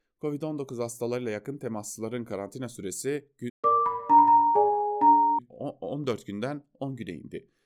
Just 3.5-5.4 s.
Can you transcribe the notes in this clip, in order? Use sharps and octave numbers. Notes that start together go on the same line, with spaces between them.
A#4 D5 D6
B5
D4 A#5
B5
A#5
G#4 D5 G#5
D4 A#5